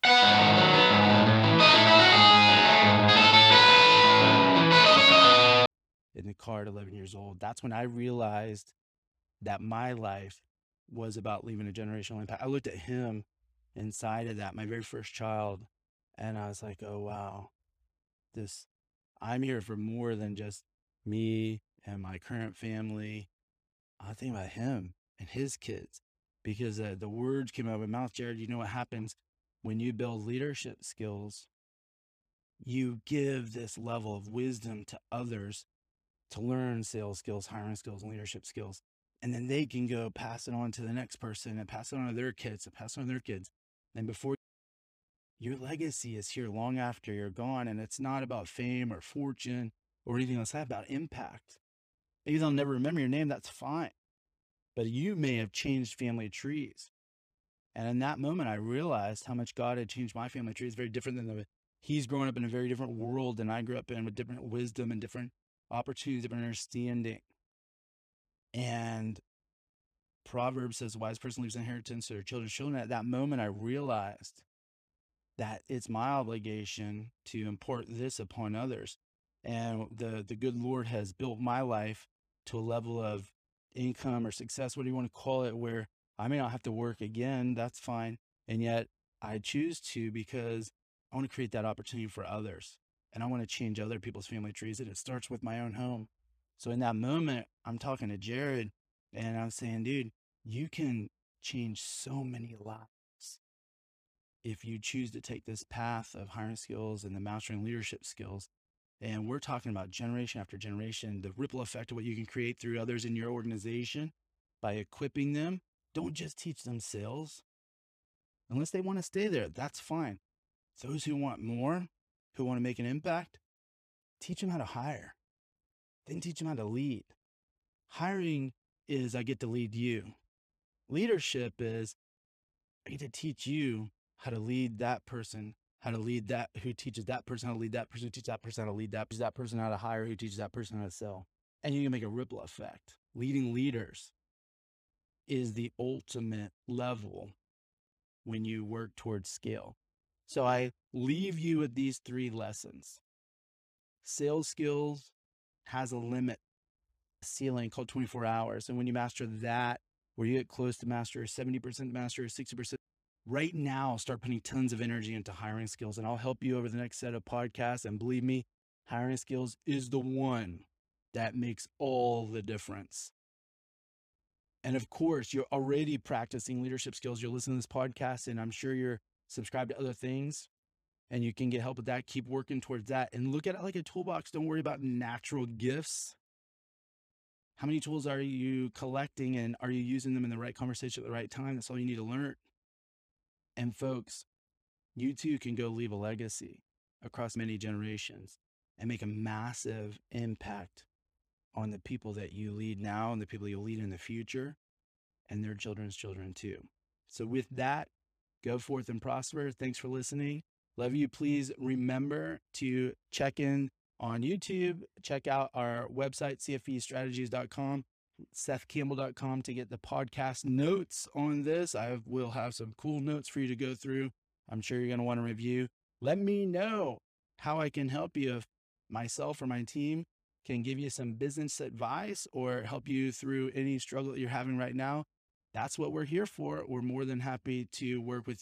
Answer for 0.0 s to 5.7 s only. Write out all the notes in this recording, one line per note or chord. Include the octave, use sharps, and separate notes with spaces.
B3 F#5
G#2
D#3
F#3
B3
G#2
A2
A2
E3
A3 D#5
D#4
A2 E4
E4
A2 F#4
G#2 G#4
G#2
F#3
A3
G#2
G#2
G#4
A2 A4
A2 A4
F#3 B4
A3
A2
A2
F#2
F#2
E3
A3 B4
F#2 D#5
C#5
F#2 D#5
B3